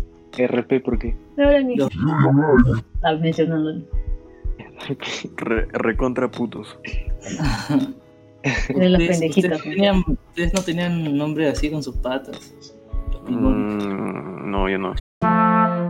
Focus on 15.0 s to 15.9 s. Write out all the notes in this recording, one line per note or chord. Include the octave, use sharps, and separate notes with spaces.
F3 A3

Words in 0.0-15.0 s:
RP, ¿por qué? Ahora ni Los- estaba mencionando. Re- recontra putos. Eran los Ustedes- pendejitos. ustedes tenían- ustedes no tenían nombre así con sus patas. Los pingones. Mm, no, yo no.